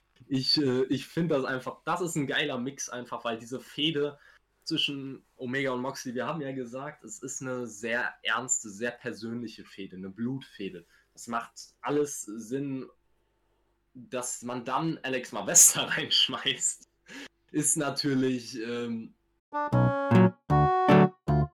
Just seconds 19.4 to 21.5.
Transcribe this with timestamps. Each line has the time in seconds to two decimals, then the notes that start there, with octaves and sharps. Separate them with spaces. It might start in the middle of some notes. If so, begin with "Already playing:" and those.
19.53 D4
19.72 B1 C#4
20.11 A#2 F#3
20.50 D2 F#4
20.89 D3 F#3 A3 D4
21.28 D2 F4